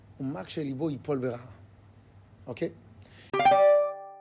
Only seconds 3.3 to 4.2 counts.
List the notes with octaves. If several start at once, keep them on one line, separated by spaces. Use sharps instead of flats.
G4
F5
G5
D5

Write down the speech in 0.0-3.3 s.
ou makshe libo yipol bera'a. Ok?